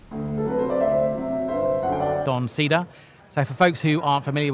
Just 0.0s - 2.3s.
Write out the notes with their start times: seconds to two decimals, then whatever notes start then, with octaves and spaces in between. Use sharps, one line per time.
0.11 D2
0.38 A4
0.45 C3 F#3 B4
0.59 C5
0.70 D5
0.80 D2 C5 E5
1.15 C3 F#3
1.48 G1 C5 E5
1.82 F#2 D3 F#5
1.92 G5
2.00 D5 F#5